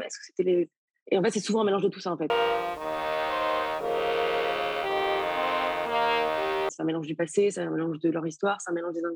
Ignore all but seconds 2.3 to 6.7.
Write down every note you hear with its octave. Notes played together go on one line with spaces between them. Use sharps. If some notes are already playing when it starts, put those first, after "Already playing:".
Already playing: G2 F3 A#4
D#2 D#3
C5
D#2 C#3 F3 A#4
F2 D#3 G4
C4
D#2 D#3 A#3
G4